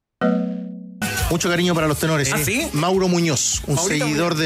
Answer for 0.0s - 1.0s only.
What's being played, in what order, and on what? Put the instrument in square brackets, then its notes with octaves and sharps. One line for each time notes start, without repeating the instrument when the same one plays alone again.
[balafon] F#3 A3 B3 B4 D#5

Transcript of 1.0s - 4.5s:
¿eh? Mucho cariño para los tenores. ¿Ah, sí? Mauro Muñoz, un Maurito seguidor Muñoz.